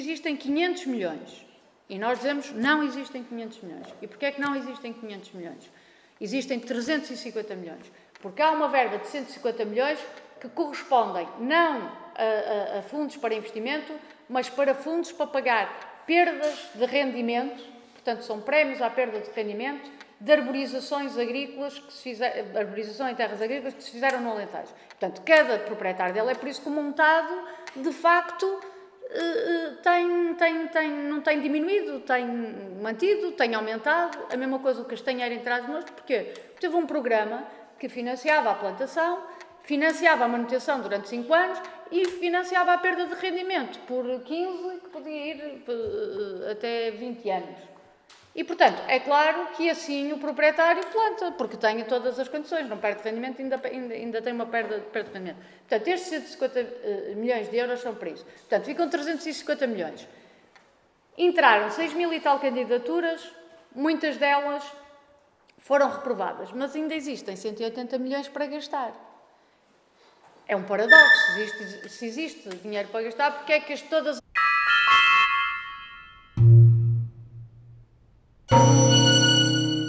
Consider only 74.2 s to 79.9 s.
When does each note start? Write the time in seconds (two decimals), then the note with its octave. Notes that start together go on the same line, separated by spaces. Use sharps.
74.35 D6 E6 G#6 A#6 B6 D#7
74.66 D6 E6 F6 A6 E7 G7
74.87 C#6 E6 A6 C7 E7 G7
76.37 A#2 F4
78.51 B2 D#3 A#3 C#4 C5 A#5 F#6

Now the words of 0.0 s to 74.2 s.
existem 500 milhões. E nós dizemos não existem 500 milhões. E porquê é que não existem 500 milhões? Existem 350 milhões. Porque há uma verba de 150 milhões que correspondem não a, a, a fundos para investimento, mas para fundos para pagar perdas de rendimento, portanto, são prémios à perda de rendimento, de arborizações agrícolas, que se fizer, arborização em terras agrícolas que se fizeram no Alentejo. Portanto, cada proprietário dela é por isso que o montado, de facto, eh, eh, tem, tem, tem, não tem diminuído, tem mantido, tem aumentado. A mesma coisa o Castanheiro em Trás-Monte, porquê? Porque teve um programa que financiava a plantação, financiava a manutenção durante 5 anos e financiava a perda de rendimento por 15, que podia ir eh, até 20 anos. E, portanto, é claro que assim o proprietário planta, porque tem todas as condições, não perde rendimento, ainda, ainda, ainda tem uma perda, perda de rendimento. Portanto, estes 150 uh, milhões de euros são para isso. Portanto, ficam 350 milhões. Entraram 6 mil e tal candidaturas, muitas delas foram reprovadas, mas ainda existem 180 milhões para gastar. É um paradoxo. Se existe, se existe dinheiro para gastar, porque é que as, todas